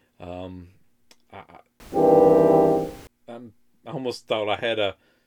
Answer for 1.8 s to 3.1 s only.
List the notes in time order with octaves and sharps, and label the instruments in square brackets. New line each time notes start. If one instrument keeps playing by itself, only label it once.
[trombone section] E2 G2 D#3 E3 C4 G4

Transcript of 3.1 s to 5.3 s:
I'm, I almost thought I had a